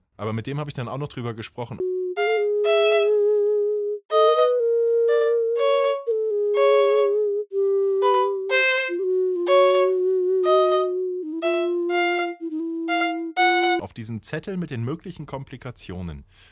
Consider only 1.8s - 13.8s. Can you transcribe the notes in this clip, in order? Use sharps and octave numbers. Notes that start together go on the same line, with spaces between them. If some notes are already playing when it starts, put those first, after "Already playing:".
Already playing: F#4
G#4 F5
A4
G#4
E5
A4 D#5
A#4
B4
A#4
D5
C#5
A#4
A4
G#4
C#5
G4
B4
C5
F4
G4
F#4
F4
F#4 C#5
D#5
D#4
E4
F4 E5
F5
E4
D#4
E4
F5
F4 F#5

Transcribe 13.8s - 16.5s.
Auf diesen Zettel mit den möglichen Komplikationen.